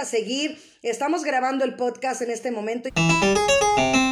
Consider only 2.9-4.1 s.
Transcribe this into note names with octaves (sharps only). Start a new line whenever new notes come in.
E3
E4
G3
G#4
C#5
G#4
C3
C4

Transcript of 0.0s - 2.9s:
seguir. Estamos grabando el podcast en este momento.